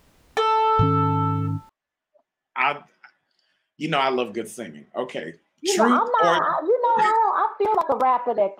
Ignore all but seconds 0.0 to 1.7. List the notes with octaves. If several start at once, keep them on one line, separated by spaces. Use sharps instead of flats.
A4
G#2 D#3 C#4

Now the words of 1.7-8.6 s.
I, you know, I love good singing. Okay, you Truth know, I'm not, or, you know, I, feel like a rapper that